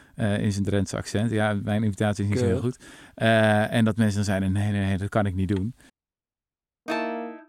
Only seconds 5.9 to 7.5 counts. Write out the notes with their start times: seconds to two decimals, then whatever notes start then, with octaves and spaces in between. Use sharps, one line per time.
6.88 A#3 D#4 E4 A5